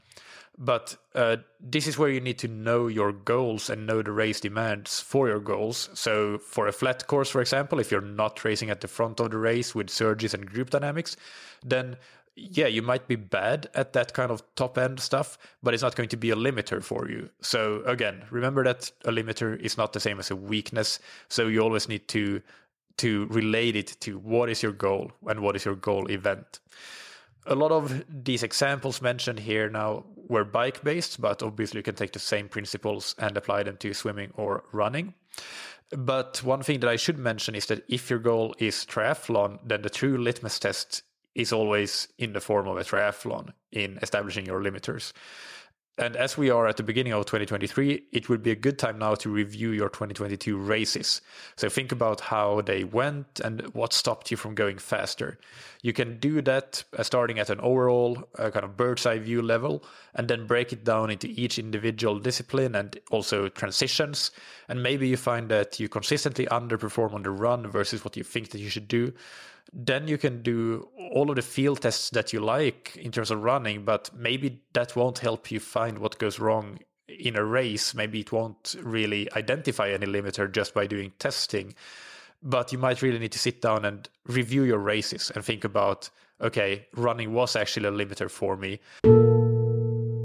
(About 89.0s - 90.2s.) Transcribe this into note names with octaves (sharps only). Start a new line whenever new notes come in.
A#2 A#3 A4